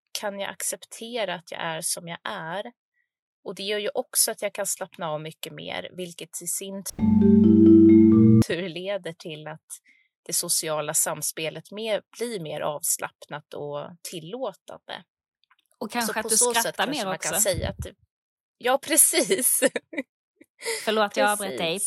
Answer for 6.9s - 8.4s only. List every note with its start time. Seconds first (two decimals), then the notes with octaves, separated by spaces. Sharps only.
6.99 G2 A3
7.21 G4
7.44 E4
7.66 E4
7.89 A3
8.12 A#2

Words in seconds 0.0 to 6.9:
kan jag acceptera att jag är som jag är. Och det gör ju också att jag kan slappna av mycket mer, vilket i sin